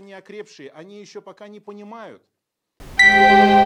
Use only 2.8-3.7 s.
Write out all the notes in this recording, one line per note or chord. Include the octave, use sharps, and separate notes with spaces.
G#3 G4 C5 G5 B6